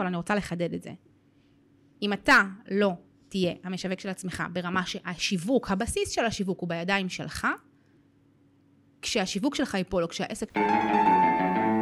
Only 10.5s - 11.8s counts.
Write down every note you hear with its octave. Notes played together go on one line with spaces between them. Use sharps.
G#2 A5
G#5
A2
G#5
G#2
A5
F#2 A5
E2
F#2
A2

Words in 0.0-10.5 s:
אבל אני רוצה לחדד את זה. אם אתה לא תהיה המשווק של עצמך ברמה שהשיווק, הבסיס של השיווק הוא בידיים שלך, כשהשיווק שלך ייפול או כשהעסק